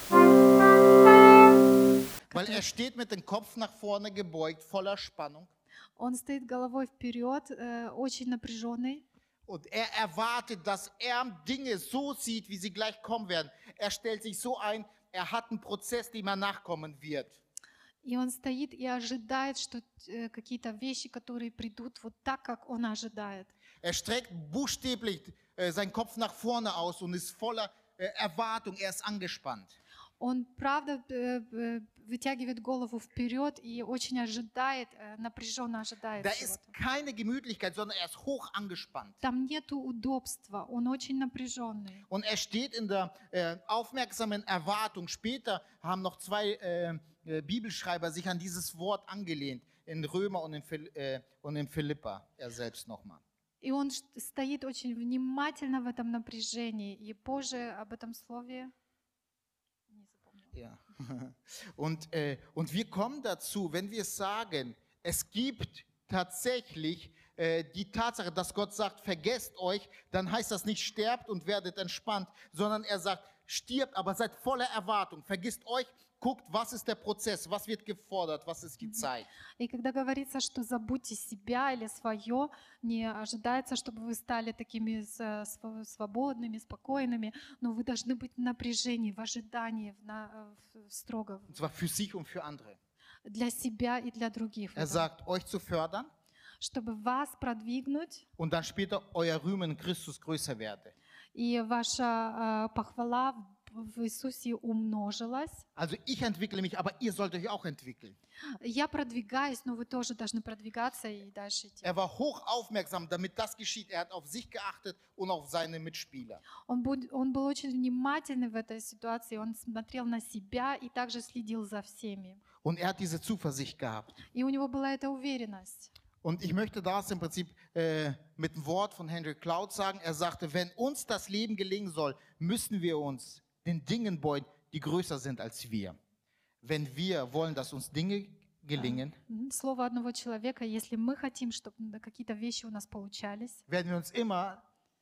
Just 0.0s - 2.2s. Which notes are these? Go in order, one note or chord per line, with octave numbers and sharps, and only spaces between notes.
C3 G3 C4 F4
G4
A4